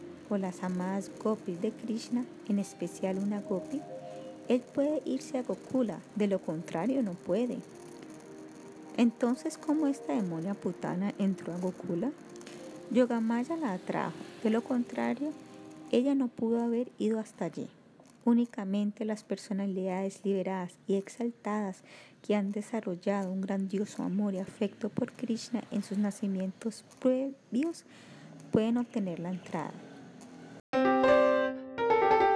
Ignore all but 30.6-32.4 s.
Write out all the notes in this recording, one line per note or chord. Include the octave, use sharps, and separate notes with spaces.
C4
G4
C5
D5
A#4
A4
G4
A4
G4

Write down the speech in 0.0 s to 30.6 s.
o las amadas gopis de Krishna, en especial una gopi, él puede irse a Gokula, de lo contrario no puede. Entonces, ¿cómo esta demonia putana entró a Gokula? Yogamaya la atrajo, de lo contrario, ella no pudo haber ido hasta allí. Únicamente las personalidades liberadas y exaltadas que han desarrollado un grandioso amor y afecto por Krishna en sus nacimientos previos pueden obtener la entrada.